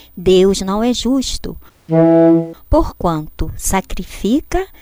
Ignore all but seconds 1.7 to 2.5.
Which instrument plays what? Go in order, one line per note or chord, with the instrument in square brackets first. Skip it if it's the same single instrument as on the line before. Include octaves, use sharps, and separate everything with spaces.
[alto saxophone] E3